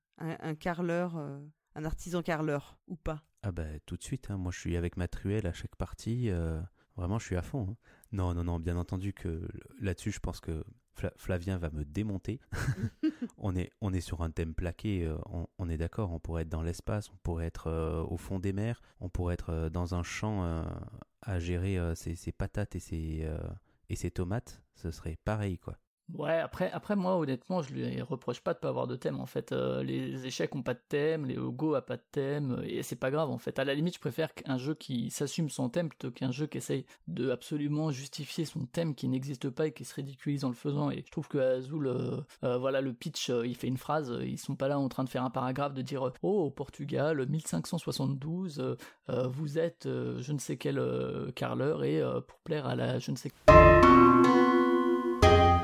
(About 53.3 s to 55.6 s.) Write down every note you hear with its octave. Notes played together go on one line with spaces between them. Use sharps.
G#1 E2 D3 F4 D#5 C6
B2 C4 C#6
B3
F2 G#4 D#5 G5